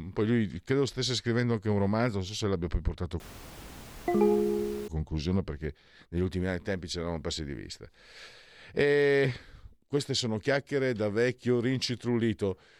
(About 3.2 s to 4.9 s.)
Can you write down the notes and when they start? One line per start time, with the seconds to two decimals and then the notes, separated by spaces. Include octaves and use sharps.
4.08 F4
4.14 G#3
4.21 G#4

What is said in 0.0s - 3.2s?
Poi lui credo stesse scrivendo anche un romanzo, non so se l'abbia poi portato a